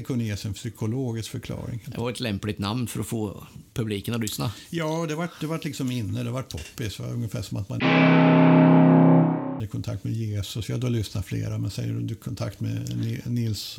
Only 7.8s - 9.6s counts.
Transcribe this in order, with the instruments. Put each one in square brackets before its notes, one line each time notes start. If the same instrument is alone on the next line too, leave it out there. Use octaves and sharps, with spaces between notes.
[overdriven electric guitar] C3 E3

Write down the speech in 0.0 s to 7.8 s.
kunde ges en psykologisk förklaring. Det var ett lämpligt namn för att få publiken att lyssna. Ja, det var, det var liksom inne, det var poppis. Ungefär som att man